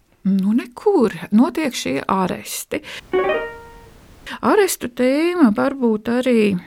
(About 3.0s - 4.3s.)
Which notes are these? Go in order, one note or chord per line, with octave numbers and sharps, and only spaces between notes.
F#4
C#5
G4
D#5
A#4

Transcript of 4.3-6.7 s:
Arestu tēma varbūt arī